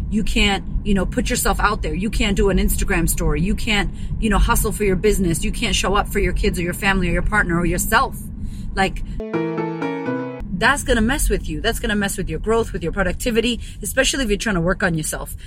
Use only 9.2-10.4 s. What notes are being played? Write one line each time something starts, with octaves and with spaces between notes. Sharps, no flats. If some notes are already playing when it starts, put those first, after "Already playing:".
Already playing: A3
E3 A#4
E3 A4
C#4 A#4
C3 B4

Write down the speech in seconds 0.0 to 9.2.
You can't, you know, put yourself out there. You can't do an Instagram story. You can't, you know, hustle for your business. You can't show up for your kids or your family or your partner or yourself. Like,